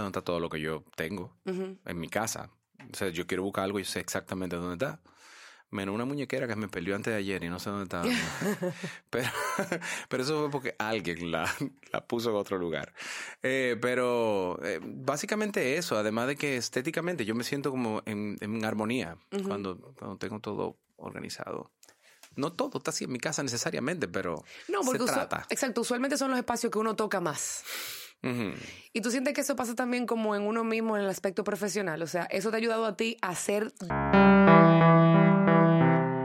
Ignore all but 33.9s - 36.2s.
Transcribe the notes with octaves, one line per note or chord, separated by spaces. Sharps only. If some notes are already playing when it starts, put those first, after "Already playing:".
Already playing: C#2
G3
E3
E3
G3
E3
C3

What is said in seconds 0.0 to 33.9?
dónde está todo lo que yo tengo en mi casa. O sea, yo quiero buscar algo y sé exactamente dónde está menos una muñequera que me perdió antes de ayer y no sé dónde estaba. pero, pero eso fue porque alguien la, la puso en otro lugar. Eh, pero eh, básicamente eso, además de que estéticamente yo me siento como en, en armonía cuando, cuando tengo todo organizado. no todo está así en mi casa necesariamente, pero No, porque se trata. exacto, usualmente son los espacios que uno toca más. Ujú. Y tú sientes que eso pasa también como en uno mismo en el aspecto profesional. O sea, eso te ha ayudado a ti a hacer